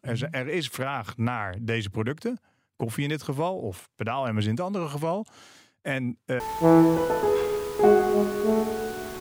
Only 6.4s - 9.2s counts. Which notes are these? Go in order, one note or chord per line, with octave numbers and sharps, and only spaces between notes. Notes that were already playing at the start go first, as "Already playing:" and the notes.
Already playing: A4
E3
B4
A4
G#4
G#4
G#3 F#4
G#3
A3